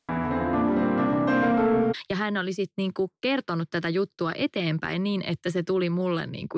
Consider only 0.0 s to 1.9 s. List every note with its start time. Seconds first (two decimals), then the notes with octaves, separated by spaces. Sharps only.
0.09 E2 E3 E4
0.24 D3
0.30 C4
0.39 F3
0.53 A#2 D4
0.68 G3
0.76 C4
0.82 A#3
0.98 C3 D4
1.13 E3 D4
1.27 A#3 C4 C5
1.42 A#3 A#4
1.57 A3 A#3 A4
1.72 C3